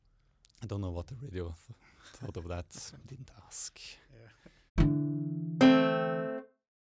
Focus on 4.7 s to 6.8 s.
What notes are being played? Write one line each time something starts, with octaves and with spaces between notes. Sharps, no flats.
D3 E3
A3 C4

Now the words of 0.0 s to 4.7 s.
I don't know what the radio th- thought of that. Didn't ask. Yeah.